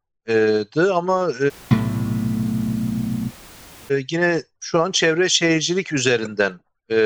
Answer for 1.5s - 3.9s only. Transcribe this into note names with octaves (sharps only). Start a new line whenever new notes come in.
B1 A2 C3 A3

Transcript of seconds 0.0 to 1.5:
E, ama